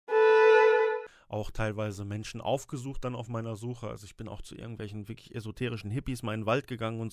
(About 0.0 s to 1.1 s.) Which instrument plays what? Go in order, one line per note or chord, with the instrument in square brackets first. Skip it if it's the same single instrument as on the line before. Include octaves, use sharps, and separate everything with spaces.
[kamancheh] A4 B4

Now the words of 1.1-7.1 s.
auch teilweise Menschen aufgesucht dann auf meiner Suche. Also ich bin auch zu irgendwelchen wirklich esoterischen Hippies mal in den Wald gegangen und